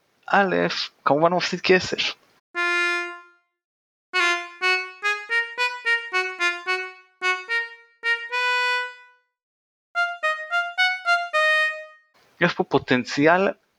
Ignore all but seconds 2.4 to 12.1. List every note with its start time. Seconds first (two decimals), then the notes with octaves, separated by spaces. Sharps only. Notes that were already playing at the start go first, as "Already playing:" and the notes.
2.56 F4
4.15 F#4
4.20 F4
4.62 F#4
5.04 G#4
5.31 A#4
5.58 B4
5.86 A#4
6.13 F#4
6.40 F4
6.67 F#4
7.23 F#4
7.50 A#4
8.04 A#4
8.32 B4
9.96 F5
10.23 D#5
10.52 F5
10.78 F#5
11.06 F5
11.34 D#5